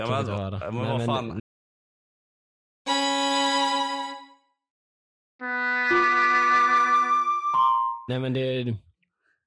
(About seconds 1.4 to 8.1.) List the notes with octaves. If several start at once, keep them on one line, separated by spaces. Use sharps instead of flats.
C#4 B5
B3
F4 D6
A#5 C6